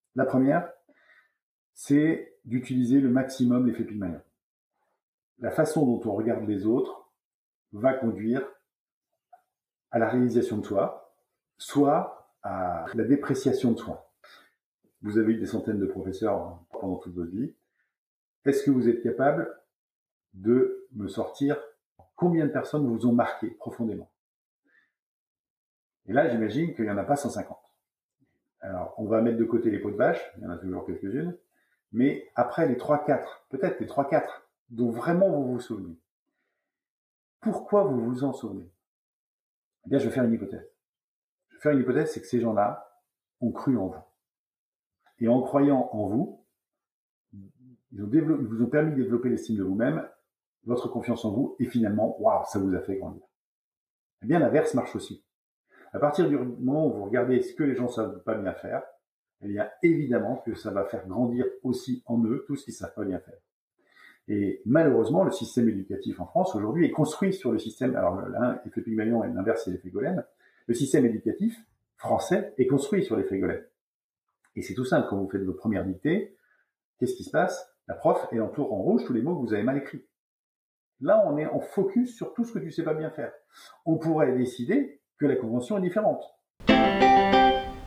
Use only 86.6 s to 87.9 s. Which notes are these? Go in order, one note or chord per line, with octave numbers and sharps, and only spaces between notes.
A3 C4 E4 G4
G3
C4 G4
G3
C4 G4